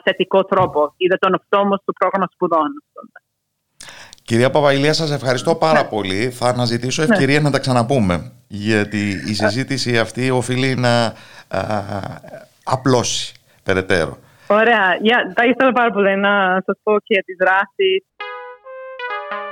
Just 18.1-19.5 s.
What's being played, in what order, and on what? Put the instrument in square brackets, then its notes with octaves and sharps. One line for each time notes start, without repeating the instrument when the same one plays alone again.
[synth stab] G#4 [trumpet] B4
[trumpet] C5
[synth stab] B4
[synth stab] G#4 [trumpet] D5
[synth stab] G#3